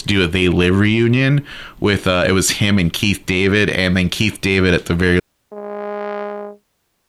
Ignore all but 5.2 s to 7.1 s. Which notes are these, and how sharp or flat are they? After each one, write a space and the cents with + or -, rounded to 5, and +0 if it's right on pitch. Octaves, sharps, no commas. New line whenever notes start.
G#3 -15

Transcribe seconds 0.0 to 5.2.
to do a They Live reunion with, uh, it was him and Keith David, and then Keith David at the very